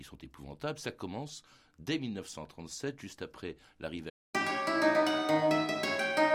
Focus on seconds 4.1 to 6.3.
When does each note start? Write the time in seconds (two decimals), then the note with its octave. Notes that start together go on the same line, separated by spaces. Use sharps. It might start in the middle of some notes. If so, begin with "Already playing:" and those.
4.35 G4
4.46 C#5
4.67 E4
4.82 D#4
4.95 B3
5.06 F#5
5.29 D#3
5.51 E5
5.69 E5
5.83 C#5
5.99 G5
6.17 D#4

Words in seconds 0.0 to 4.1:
sont épouvantables. Ça commence dès 1937, juste après l'arrivée